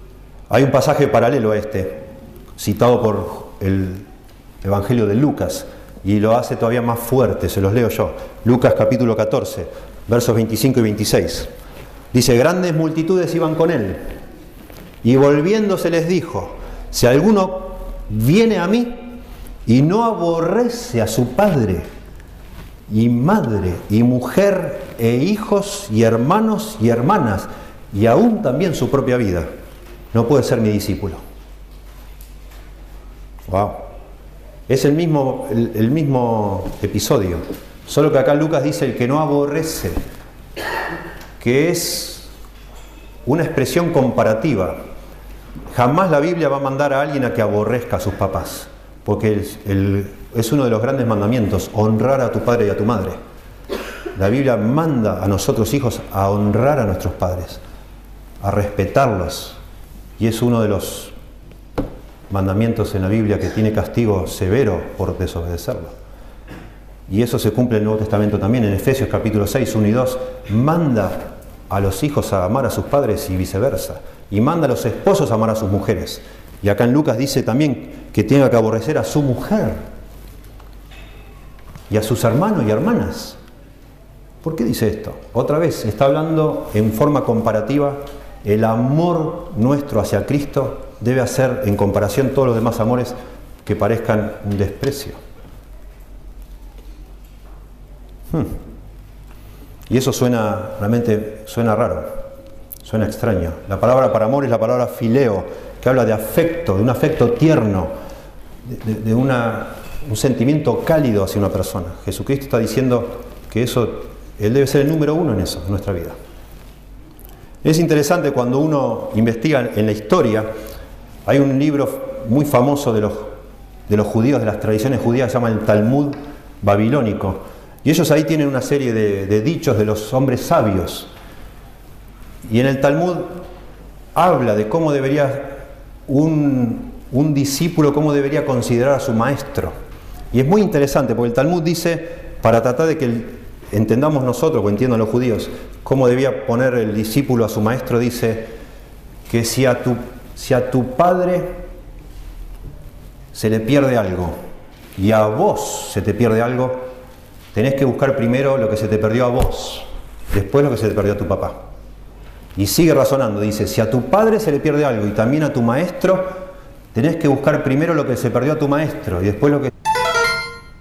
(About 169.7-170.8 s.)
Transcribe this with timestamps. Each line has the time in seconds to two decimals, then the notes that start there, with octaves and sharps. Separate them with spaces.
169.85 A5
169.95 B4
170.05 E5
170.15 A#4
170.24 C6